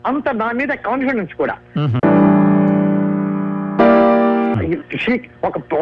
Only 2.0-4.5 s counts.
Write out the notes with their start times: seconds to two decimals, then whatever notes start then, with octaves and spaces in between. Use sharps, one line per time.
2.03 A2 E3 G3 D4
3.79 A#3 E4 G4 D5 F5